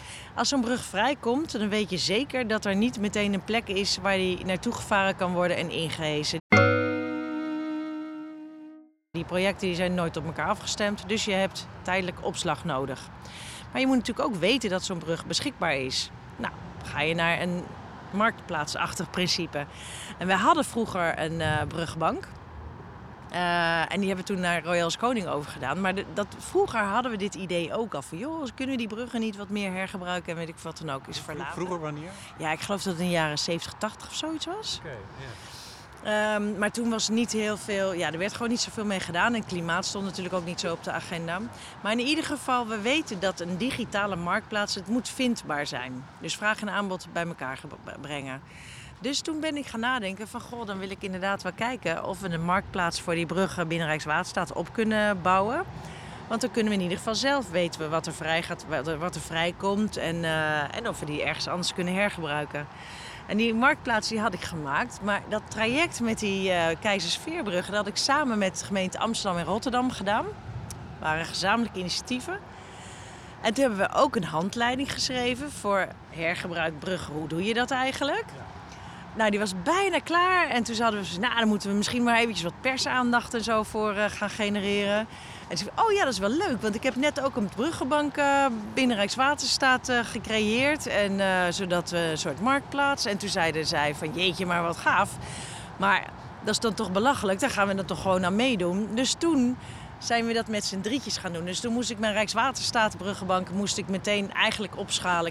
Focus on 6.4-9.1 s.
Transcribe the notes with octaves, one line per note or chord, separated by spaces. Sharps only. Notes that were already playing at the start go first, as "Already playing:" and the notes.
G#2 B3 D#4 C#5 E6 F6 C7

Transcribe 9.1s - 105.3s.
Die projecten die zijn nooit op elkaar afgestemd, dus je hebt tijdelijk opslag nodig. Maar je moet natuurlijk ook weten dat zo'n brug beschikbaar is. Nou, ga je naar een marktplaatsachtig principe. En wij hadden vroeger een uh, brugbank. Uh, en die hebben we toen naar Royals Koning overgedaan. Maar de, dat, vroeger hadden we dit idee ook al van... joh, kunnen we die bruggen niet wat meer hergebruiken en weet ik wat dan ook is verlaten. Vroeger wanneer? Ja, ik geloof dat het in de jaren 70, 80 of zoiets was. Oké, okay, yeah. Um, maar toen was niet heel veel, ja, er werd gewoon niet zoveel mee gedaan. En klimaat stond natuurlijk ook niet zo op de agenda. Maar in ieder geval, we weten dat een digitale marktplaats, het moet vindbaar zijn. Dus vraag en aanbod bij elkaar brengen. Dus toen ben ik gaan nadenken van, goh, dan wil ik inderdaad wel kijken of we een marktplaats voor die bruggen binnen Rijkswaterstaat op kunnen bouwen. Want dan kunnen we in ieder geval zelf weten wat er vrij gaat, wat er vrijkomt en, uh, en of we die ergens anders kunnen hergebruiken. En die marktplaats die had ik gemaakt. Maar dat traject met die uh, Keizersveerbrug... dat had ik samen met de gemeente Amsterdam en Rotterdam gedaan. Dat waren gezamenlijke initiatieven. En toen hebben we ook een handleiding geschreven voor hergebruik bruggen. Hoe doe je dat eigenlijk? Ja. Nou, die was bijna klaar. En toen hadden we, nou, dan moeten we misschien maar eventjes wat persaandacht en zo voor uh, gaan genereren. En ze zei, oh ja, dat is wel leuk, want ik heb net ook een bruggenbank eh, binnen Rijkswaterstaat eh, gecreëerd. En eh, zodat we een soort marktplaats. En toen zeiden zij van, jeetje, maar wat gaaf. Maar dat is dan toch belachelijk, daar gaan we dan toch gewoon aan meedoen. Dus toen zijn we dat met z'n drietjes gaan doen. Dus toen moest ik mijn Rijkswaterstaat bruggenbank moest ik meteen eigenlijk opschalen.